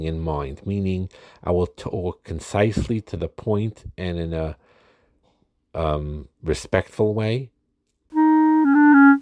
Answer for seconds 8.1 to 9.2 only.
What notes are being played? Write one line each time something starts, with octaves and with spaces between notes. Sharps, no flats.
D#4
C#4
D4
C#4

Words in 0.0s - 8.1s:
in mind, meaning I will talk concisely to the point and in a um, respectful way.